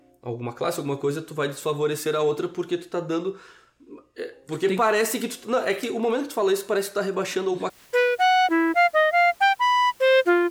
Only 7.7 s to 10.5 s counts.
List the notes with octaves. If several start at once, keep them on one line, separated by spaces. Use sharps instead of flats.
B4
F#5
E4
F5
D#5
F5
G5
B5
C5
F4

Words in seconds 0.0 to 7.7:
alguma classe, alguma coisa, tu vai desfavorecer a outra porque tu tá dando. Porque Tem- parece que tu. Não, é que o momento que tu fala isso parece que tu tá rebaixando alguma